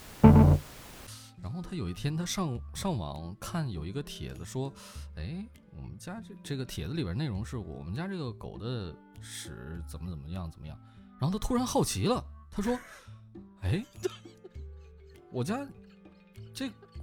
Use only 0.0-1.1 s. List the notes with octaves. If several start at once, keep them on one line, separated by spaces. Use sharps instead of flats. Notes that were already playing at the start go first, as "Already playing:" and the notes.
F1 F2 D3 A3
A3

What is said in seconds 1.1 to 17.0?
然后他有一天他上上网看有一个帖子说，哎，我们家这这个帖子里边内容是我们家这个狗的屎怎么怎么样怎么样，然后他突然好奇了，他说，哎，我家这